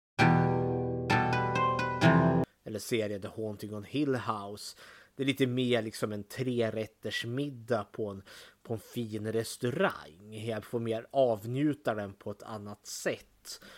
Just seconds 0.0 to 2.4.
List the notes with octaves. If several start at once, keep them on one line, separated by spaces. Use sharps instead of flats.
E2 B2 G3 G4
B2 G3 A4
B4
C5
B4
F2 C3 E3 G3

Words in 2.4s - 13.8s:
eller serie The Haunting on Hill House. Det är lite mer liksom en trerätters middag på en, på en fin restaurang. Jag får mer avnjuta den på ett annat sätt.